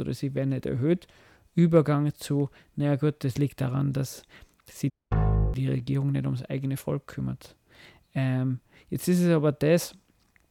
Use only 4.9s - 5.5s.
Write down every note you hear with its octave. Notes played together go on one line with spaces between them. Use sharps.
G#1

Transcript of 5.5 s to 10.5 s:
die Regierung nicht ums eigene Volk kümmert. Ähm, jetzt ist es aber das,